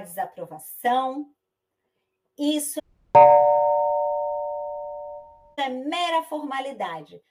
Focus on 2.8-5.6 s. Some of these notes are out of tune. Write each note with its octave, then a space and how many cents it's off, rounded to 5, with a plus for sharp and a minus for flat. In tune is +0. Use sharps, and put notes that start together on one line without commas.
D5 +0 F#5 -30 A#5 -25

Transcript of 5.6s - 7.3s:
é mera formalidade.